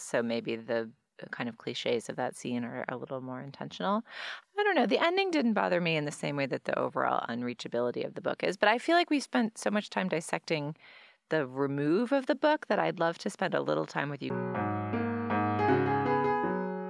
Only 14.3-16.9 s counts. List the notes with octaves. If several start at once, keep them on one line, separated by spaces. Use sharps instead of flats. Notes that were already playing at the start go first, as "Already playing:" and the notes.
Already playing: B2 F#3 G#4
G#2
A#3
G#2
G#4
C#3 F#4
G#4
B3 G#4
G#4
F#3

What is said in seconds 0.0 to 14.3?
So maybe the kind of cliches of that scene are a little more intentional. I don't know. The ending didn't bother me in the same way that the overall unreachability of the book is, but I feel like we spent so much time dissecting the remove of the book that I'd love to spend a little time with you